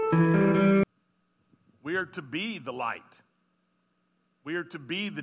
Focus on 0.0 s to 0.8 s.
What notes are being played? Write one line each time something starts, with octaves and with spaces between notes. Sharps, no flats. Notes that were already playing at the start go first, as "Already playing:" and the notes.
Already playing: A4
E3
G3
G3